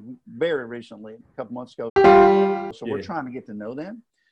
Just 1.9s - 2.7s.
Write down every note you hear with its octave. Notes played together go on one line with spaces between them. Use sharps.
G4
G3 F4